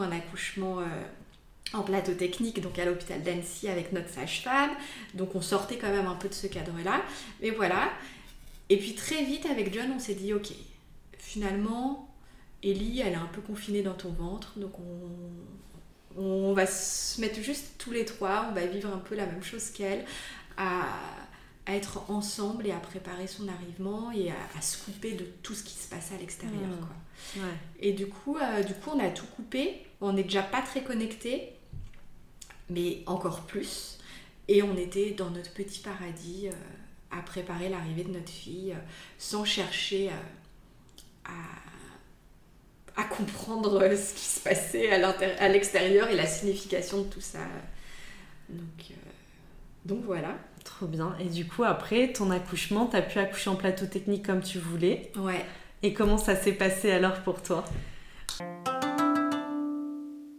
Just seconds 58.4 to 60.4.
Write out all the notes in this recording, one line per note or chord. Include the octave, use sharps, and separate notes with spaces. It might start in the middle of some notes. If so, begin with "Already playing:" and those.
Already playing: F3
C4
D4
E4
E4
D4